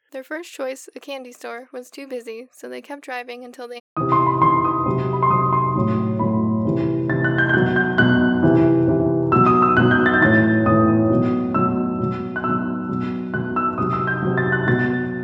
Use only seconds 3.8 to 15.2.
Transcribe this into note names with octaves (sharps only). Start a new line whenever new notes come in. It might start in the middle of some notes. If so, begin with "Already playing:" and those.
C3 E3 D#6
C6
B5
C3 E3 C6
D#6
C3 F#3
B5
C6
C3 F#3 D#6
C6
A2 F#3
A2 F#3 B5
C3 E3
C3 E3 A6
F#6
G6
G6
B2 F#3 F#6
G6
B2 F#3 F#6
C3 E3
C3 E3
B2 F#3 E6
D#6
E6
B2 F#3 F#6
G6
A6
G6
A2 E3 A6
A2 E3 D#6
B2 F#3
B2 F#3 E6
B2 F#3
F#6
B2 E6
F#3
B2 F#3
B2 F#3 F#6
E6
C3 F#3 D#6
E6
G6
C3 F#3
A6
F#6
B2 F#3 A6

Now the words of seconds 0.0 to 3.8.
Their first choice, a candy store, was too busy, so they kept driving until they